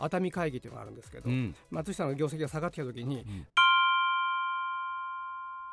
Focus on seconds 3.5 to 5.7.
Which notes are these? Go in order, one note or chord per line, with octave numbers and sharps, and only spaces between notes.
C6 F6 D7 G7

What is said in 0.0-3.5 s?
熱海会議というのがあるんですけど、うん。松下の業績が下がってきた時にうん。